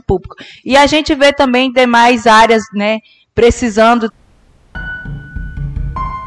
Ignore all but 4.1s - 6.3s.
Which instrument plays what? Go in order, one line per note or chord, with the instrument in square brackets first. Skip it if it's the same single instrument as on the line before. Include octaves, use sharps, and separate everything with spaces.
[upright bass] D#3 [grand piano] F#6
[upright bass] D3
D#3
D3
D#3
[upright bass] E3 [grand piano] C6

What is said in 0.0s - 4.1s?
público. E a gente vê também demais áreas, né, precisando